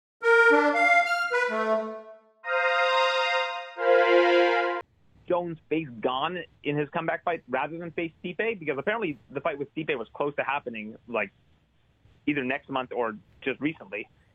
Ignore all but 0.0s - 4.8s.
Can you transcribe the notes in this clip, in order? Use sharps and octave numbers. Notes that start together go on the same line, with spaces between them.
A#4
D4
F5
F6
B4
A3
C5 F5 A#5 D#6
F4 A#4 C5 F5 G#5 B5